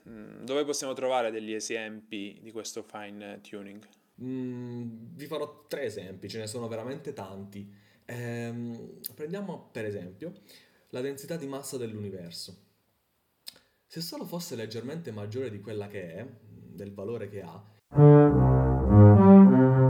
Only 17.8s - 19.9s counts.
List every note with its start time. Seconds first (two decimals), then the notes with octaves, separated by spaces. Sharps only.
17.96 D3
18.34 C2
18.87 G#2
19.19 G3
19.50 C3